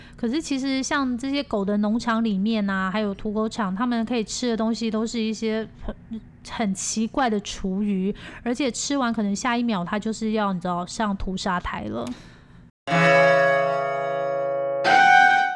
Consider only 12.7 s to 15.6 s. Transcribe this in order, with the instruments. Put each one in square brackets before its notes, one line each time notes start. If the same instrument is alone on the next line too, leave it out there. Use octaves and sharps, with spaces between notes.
[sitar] C#3 E3
[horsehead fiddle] F#5 G5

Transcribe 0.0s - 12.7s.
可是其实像这些狗的农场里面啊，还有屠狗场，他们可以吃的东西都是一些。很很奇怪的厨余，而且吃完可能下一秒它就是要你知道上屠杀台了，